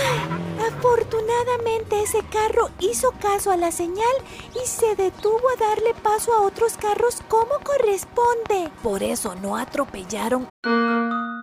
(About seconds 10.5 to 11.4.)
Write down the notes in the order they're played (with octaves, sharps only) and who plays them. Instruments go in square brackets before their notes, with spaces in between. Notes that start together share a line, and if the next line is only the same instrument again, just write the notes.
[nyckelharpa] A#3 [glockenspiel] F#6
[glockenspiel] F6
D#6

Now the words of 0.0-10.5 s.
Afortunadamente ese carro hizo caso a la señal y se detuvo a darle paso a otros carros como corresponde. Por eso no atropellaron